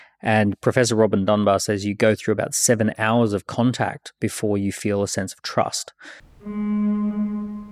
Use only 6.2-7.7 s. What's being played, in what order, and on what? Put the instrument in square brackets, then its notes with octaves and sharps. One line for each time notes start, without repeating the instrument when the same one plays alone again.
[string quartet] G#3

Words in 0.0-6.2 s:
And Professor Robin Dunbar says you go through about seven hours of contact before you feel a sense of trust.